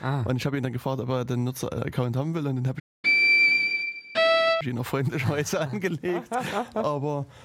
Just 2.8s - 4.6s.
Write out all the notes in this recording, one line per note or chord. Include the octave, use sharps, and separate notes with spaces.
D7
E5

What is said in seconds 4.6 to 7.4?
ich ihn auch freundlicherweise angelegt. Aber